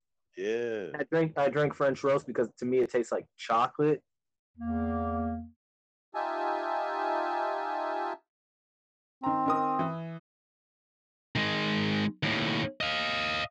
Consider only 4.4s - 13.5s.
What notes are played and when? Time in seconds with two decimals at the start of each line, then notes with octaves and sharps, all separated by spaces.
4.58 E2 A#3
6.14 D#4 F4 G4 E5 G#5 A5
9.24 D#3 C4 A#5
9.46 D#3 A#4 D#6
9.79 E3
11.36 D#3 G#3
12.23 D#2 A2
12.81 D#5 F5